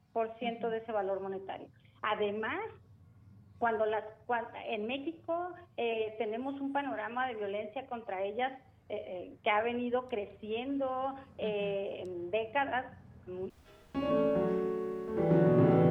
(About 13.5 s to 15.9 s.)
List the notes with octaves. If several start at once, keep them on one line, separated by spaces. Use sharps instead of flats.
C#4
D4
A3 C#4
F#3 A3
A3
E3 G3
D3 F#3
B2
A2 C#3
C#3 E3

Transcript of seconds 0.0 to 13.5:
ciento de ese valor monetario. Además, cuando las en México eh, tenemos un panorama de violencia contra ellas eh, eh, que ha venido creciendo en décadas,